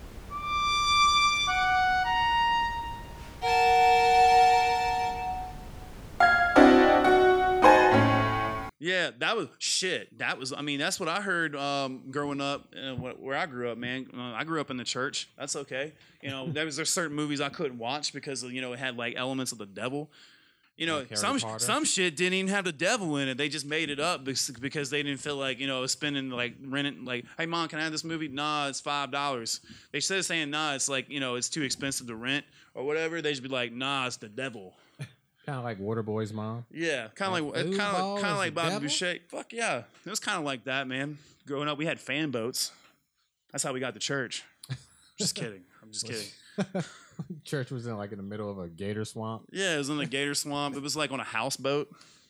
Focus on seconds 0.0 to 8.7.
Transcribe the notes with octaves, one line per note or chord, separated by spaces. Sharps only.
D6
F#5
A#5
A#4 F#5 A5
F5 G#6
C4 D4 E4 F#4 D#5
F#4
D#4 F#4 C5 G#5 A5
A2 C#4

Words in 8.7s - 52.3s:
Yeah, that was shit. That was, I mean, that's what I heard um, growing up, uh, where I grew up, man. Uh, I grew up in the church. That's okay. You know, there was there's certain movies I couldn't watch because you know it had like elements of the devil. You know, Like some Potter? some shit didn't even have the devil in it. They just made it up because they didn't feel like you know spending like renting like, hey mom, can I have this movie? Nah, it's five dollars. They instead of saying nah, it's like you know it's too expensive to rent or whatever. They just be like, nah, it's the devil. Kind of like Waterboy's mom. Yeah, kind of like kind of kind of like the Bobby devil? Boucher. Fuck yeah, it was kind of like that, man. Growing up, we had fan boats. That's how we got to church. Just kidding. I'm just kidding. Church was in like in the middle of a gator swamp. Yeah, it was in the Gator Swamp. It was like on a houseboat.